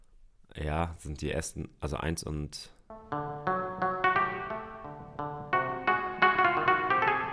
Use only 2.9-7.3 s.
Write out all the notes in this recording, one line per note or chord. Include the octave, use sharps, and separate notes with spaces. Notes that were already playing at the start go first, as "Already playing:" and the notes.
Already playing: A3
D3
F#3
F#3
F#4
A3 G4
A3
D3
D3
C3 F#4
G#3 F#4
G#3 F#4
F#4
F4
D#3
F#4
C4 G4
A4
G#4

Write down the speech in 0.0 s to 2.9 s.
Ja, sind die ersten, also 1 und